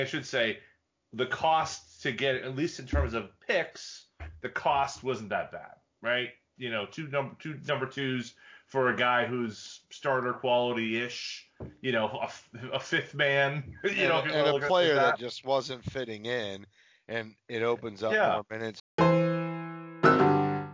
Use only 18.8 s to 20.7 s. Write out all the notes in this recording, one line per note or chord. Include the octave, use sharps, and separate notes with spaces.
E3 C5
G#1 D#3 F#3 E6 F#6
G2 D3 F#3